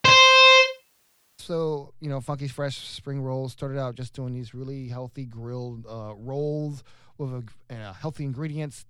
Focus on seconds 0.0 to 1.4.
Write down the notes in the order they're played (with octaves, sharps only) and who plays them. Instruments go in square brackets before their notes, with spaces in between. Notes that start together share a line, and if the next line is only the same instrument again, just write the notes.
[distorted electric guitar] C5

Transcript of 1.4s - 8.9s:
So you know, Funky Fresh Spring Rolls started out just doing these really healthy grilled uh, rolls with a, healthy ingredients.